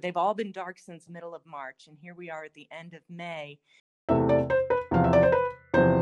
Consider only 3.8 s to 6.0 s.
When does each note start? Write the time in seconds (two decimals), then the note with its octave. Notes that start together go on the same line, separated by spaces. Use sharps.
4.09 E2 C3 E3 A3 E5
4.29 D5
4.50 C5
4.70 B4
4.91 E2 C3 F3 F5
5.04 E5
5.13 D5
5.23 C5
5.32 B4
5.74 E2 C3 F3 C5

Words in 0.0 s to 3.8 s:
They've all been dark since middle of March, and here we are at the end of May,